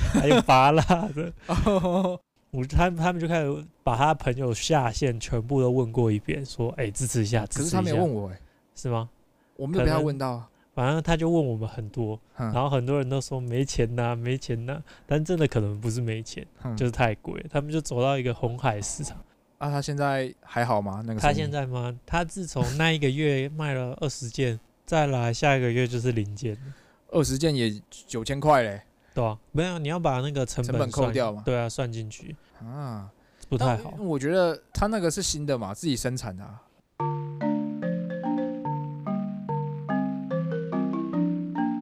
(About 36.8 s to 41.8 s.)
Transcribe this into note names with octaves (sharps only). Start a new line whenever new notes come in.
D3 F4
A3 D4 D5
F3 C5
C5
A#3 D4
C5
D3
G3 A#3
D3
G3 C4
E3 C5
A#4
G3 C4 F4
E4
F3 D4
A#3 D4